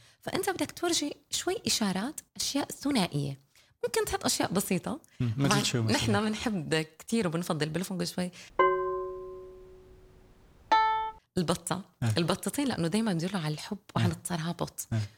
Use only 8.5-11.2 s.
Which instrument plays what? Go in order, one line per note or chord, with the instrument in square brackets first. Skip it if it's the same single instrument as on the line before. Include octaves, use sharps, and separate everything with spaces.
[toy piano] F#4 C#5 C6
[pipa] A4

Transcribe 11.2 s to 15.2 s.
البطة آه. البطتين لأنه دائما بيدلوا على الحب وعن الترابط آه.